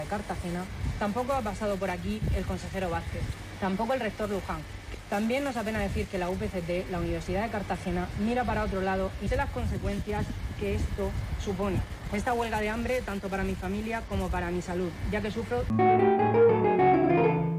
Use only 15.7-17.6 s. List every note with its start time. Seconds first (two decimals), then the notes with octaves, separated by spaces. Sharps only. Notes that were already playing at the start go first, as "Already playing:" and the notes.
Already playing: A2
15.79 F#4
15.89 A3
15.99 G4
16.19 A2 G#4
16.34 A#4
16.49 F#3 A4
16.64 G#4
16.79 C#2 F#4
16.94 E4
17.04 E4
17.09 E3 F4
17.17 A#4
17.24 A4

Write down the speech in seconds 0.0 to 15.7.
de Cartagena. Tampoco ha pasado por aquí el consejero Vázquez, tampoco el rector Luján. También nos apena decir que la UPCT, la Universidad de Cartagena, mira para otro lado y sé las consecuencias que esto supone. Esta huelga de hambre tanto para mi familia como para mi salud, ya que sufro